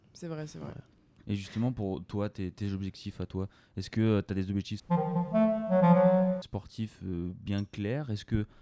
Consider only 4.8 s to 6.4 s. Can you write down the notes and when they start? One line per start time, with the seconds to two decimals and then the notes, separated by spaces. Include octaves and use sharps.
4.90 F3
4.97 D#3
5.15 F3
5.33 A3
5.70 F#3
5.82 F3
5.94 F#3